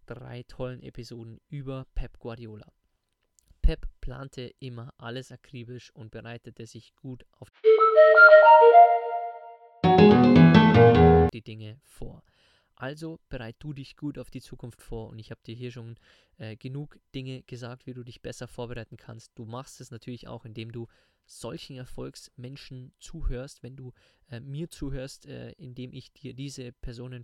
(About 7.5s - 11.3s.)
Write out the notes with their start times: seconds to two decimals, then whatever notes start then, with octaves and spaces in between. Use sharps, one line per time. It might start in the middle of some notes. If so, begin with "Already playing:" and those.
7.64 A4
7.79 E6
7.95 D#5
8.15 F6
8.30 D#5
8.44 A#5
8.60 A#4
8.72 F5
9.84 F#3
9.98 G#3
10.11 B2
10.23 C5
10.36 E3
10.54 A3
10.74 A#2
10.95 E2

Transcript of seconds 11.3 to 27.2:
die Dinge vor. Also bereit du dich gut auf die Zukunft vor und ich habe dir hier schon äh, genug Dinge gesagt, wie du dich besser vorbereiten kannst. Du machst es natürlich auch, indem du solchen Erfolgsmenschen zuhörst, wenn du äh, mir zuhörst, äh, indem ich dir diese Personen